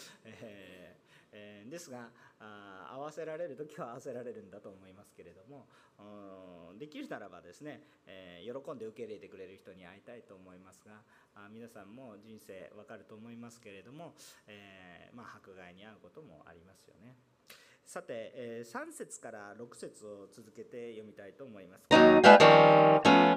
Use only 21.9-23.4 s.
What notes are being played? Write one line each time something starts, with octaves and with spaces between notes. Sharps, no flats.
D#2 F#3 D#4 A#5
G3 G#3 E4 B4 F5 G5
D#3 F3 G3 C4 C#4
F3 A3 B3 C#4 F4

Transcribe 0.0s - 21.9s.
え、ですがあ合わせられる時は合わせられるんだと思いますけれどもできるならばですね、えー、喜んで受け入れてくれる人に会いたいと思いますがあ皆さんも人生わかると思いますけれども、えー、まあ、迫害に遭うこともありますよね。さて、え3節から6節を続けて読みたいと思います。